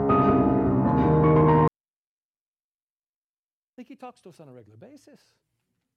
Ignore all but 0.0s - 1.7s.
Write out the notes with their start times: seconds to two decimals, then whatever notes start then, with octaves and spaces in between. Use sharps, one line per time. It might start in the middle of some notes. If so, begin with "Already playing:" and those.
Already playing: C#2
0.09 C2 D#6
0.28 C2
0.46 C3
0.66 C2
0.85 D#2
1.04 D#3
1.23 D#3 C#6
1.36 C6
1.41 D#3
1.48 A#5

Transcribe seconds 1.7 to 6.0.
I think he talks to us on a regular basis.